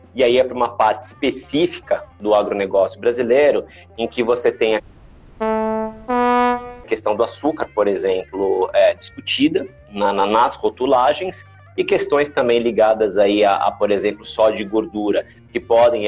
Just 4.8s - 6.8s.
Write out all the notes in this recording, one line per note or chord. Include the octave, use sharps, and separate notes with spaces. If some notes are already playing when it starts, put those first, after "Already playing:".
A3
B3